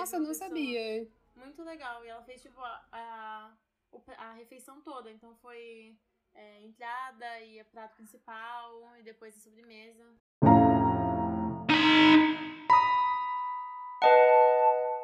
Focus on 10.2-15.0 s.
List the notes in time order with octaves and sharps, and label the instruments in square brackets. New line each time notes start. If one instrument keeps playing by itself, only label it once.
[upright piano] F1 A2 A3 C#4 F5 A#5
[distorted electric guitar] D#4 B5
[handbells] A#5 D#6 [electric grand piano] B5
[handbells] B4 D#5 F#5 [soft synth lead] A5